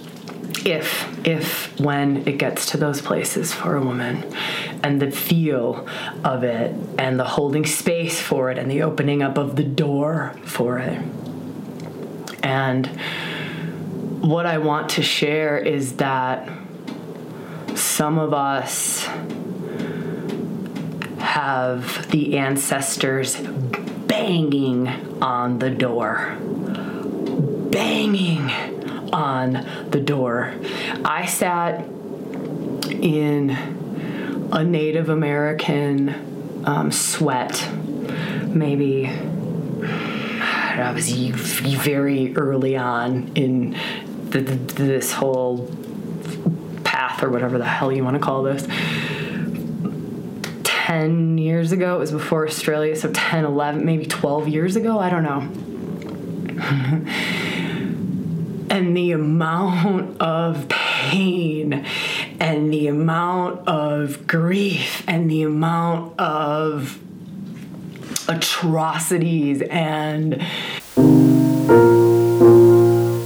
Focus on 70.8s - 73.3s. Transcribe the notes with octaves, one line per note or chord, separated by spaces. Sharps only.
C3 D#3
A#2 F3 A#4
A#2 F3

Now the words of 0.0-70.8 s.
if if when it gets to those places for a woman and the feel of it and the holding space for it and the opening up of the door for it. And what i want to share is that some of us have the ancestors banging on the door banging on the door. I sat in a Native American um, sweat, maybe. I was very early on in the, this whole path or whatever the hell you want to call this. 10 years ago, it was before Australia, so 10, 11, maybe 12 years ago, I don't know. and the amount of pain and the amount of grief and the amount of atrocities and